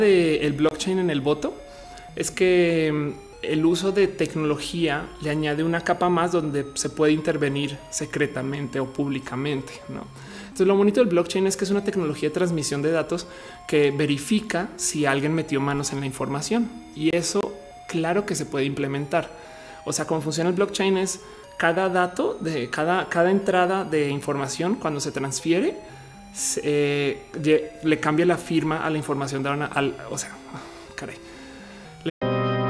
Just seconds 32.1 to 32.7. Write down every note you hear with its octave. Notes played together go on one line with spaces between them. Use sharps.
B2 G3 C4 D#5